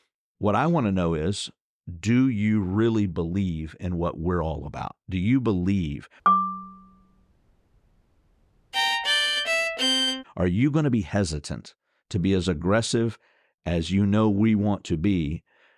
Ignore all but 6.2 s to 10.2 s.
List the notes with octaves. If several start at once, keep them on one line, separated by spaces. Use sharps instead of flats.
D6
G5 A#5
D5 G6
E5
C4 G6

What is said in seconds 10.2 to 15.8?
Are you going to be hesitant to be as aggressive as you know we want to be